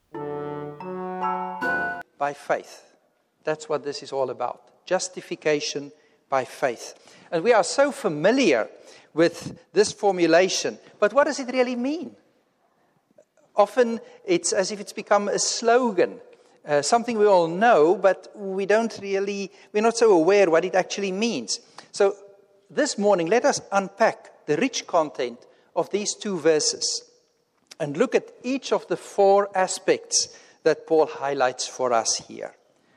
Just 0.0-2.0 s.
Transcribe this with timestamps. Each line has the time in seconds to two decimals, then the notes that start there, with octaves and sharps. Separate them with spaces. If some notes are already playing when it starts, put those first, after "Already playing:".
0.15 F#2 D3 E4 A4
0.80 F#3 A#5
1.21 C#5 A5 B5 E6
1.62 D2 G2 F3 C4 F4 B4 B5 F#6